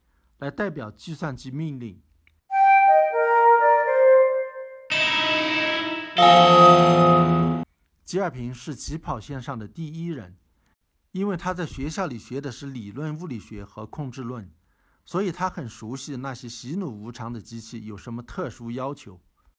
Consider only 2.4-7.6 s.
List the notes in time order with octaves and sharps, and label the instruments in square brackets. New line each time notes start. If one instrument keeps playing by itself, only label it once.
[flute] G5
D#5
A#4
D5
C5
[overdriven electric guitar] D#4 E4 [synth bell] E7
[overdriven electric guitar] E2 A4 [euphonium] F3 [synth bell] F5 G#5 [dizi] D#6